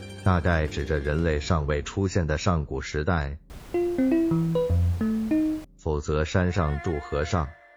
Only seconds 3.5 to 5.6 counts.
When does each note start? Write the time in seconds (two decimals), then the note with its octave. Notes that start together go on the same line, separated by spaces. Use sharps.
3.74 F4
3.98 C4
4.12 E4
4.31 E3
4.55 B4
4.70 F2
5.01 A3
5.31 D#4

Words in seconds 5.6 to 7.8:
否则，山上住和尚，